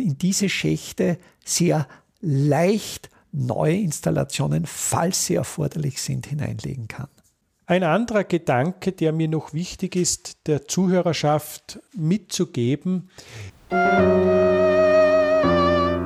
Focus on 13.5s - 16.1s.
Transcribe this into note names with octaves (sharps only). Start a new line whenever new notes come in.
F#3 F5
G3
F#2 F#3 D#5
D#5
F2 F3 D5